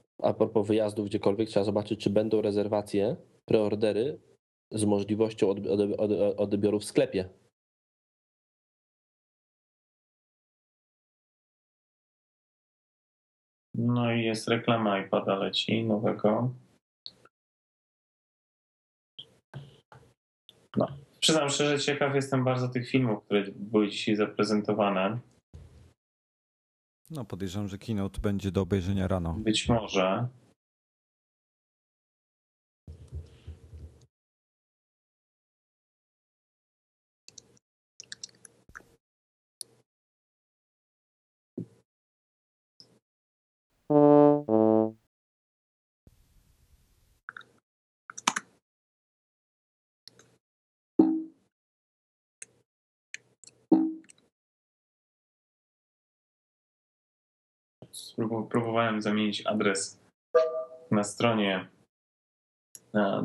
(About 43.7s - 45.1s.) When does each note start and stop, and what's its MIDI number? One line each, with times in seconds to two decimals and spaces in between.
43.91 44.36 50
44.48 44.83 45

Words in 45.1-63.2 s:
Próbowałem zamienić adres na stronie na